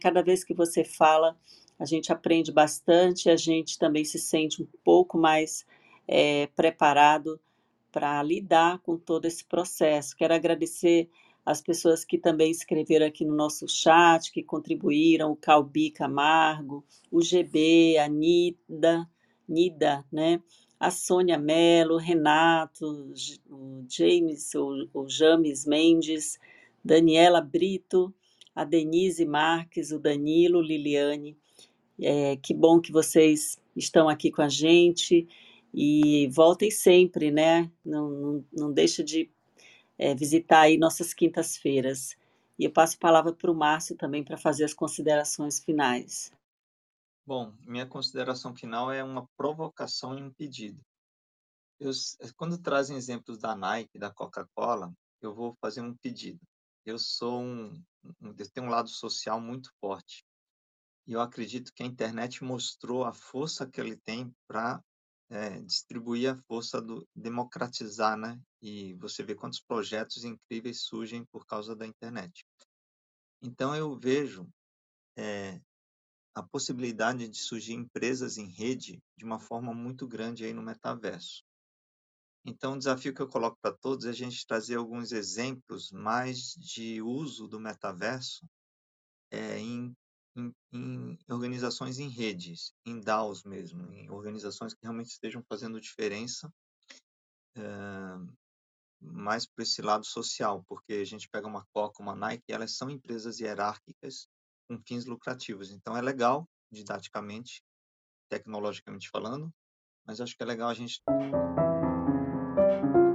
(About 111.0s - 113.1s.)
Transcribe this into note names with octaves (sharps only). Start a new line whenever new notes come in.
C#3 E5
F2 D5
E3 E5
F2
C#3
F2
G3 D5
C#3
F4